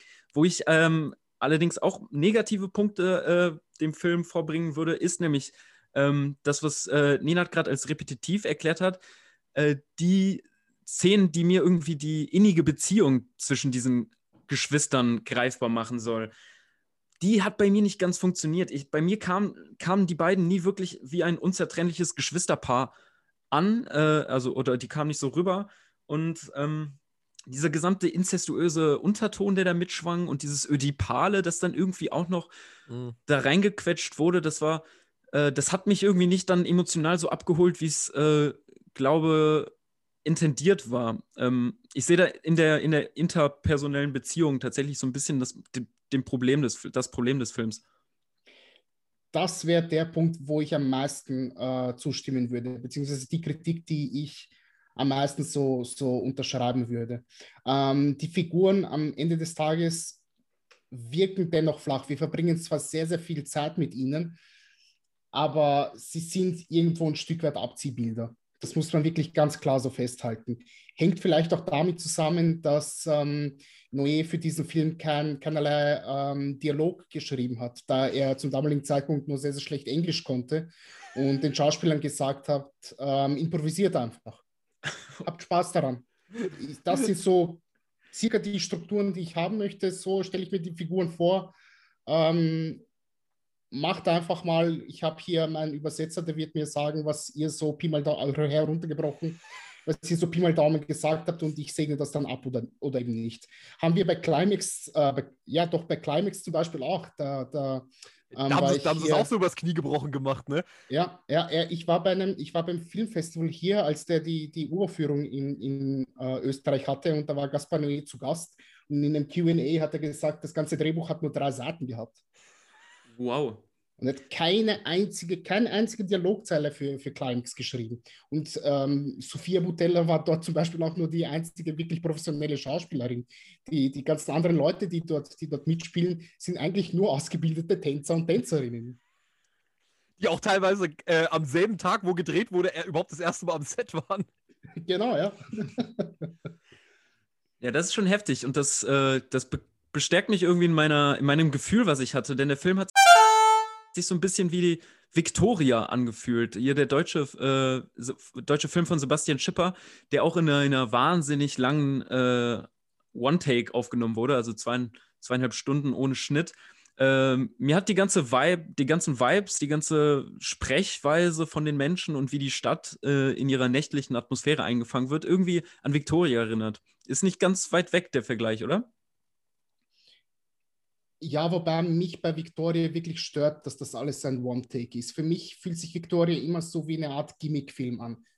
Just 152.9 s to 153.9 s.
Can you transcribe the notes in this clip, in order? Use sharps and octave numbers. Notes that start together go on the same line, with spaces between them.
G5
F5
A4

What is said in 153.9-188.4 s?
sich so ein bisschen wie die Victoria angefühlt. Hier der deutsche, äh, deutsche Film von Sebastian Schipper, der auch in einer, in einer wahnsinnig langen äh, One-Take aufgenommen wurde, also zwei, zweieinhalb Stunden ohne Schnitt. Ähm, mir hat die ganze Vibe, die ganzen Vibes, die ganze Sprechweise von den Menschen und wie die Stadt äh, in ihrer nächtlichen Atmosphäre eingefangen wird, irgendwie an Victoria erinnert. Ist nicht ganz weit weg der Vergleich, oder? Ja, wobei mich bei Victoria wirklich stört, dass das alles ein One-Take ist. Für mich fühlt sich Victoria immer so wie eine Art Gimmick-Film an.